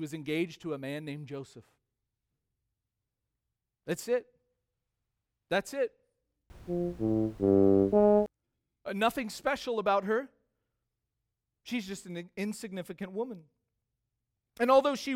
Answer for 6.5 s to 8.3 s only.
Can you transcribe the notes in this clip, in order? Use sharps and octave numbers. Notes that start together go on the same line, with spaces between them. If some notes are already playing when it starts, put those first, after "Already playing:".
F3
A2
G2
G#3